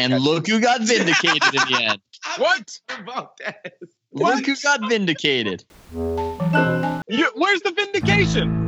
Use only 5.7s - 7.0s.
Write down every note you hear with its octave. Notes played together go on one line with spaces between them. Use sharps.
E2
A5
E3 F#3
C4 D4 D#5 F#6 E7
B2
D4 G#5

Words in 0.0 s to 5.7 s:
and catchy. look you got vindicated in the end. What? about that. Look who got vindicated.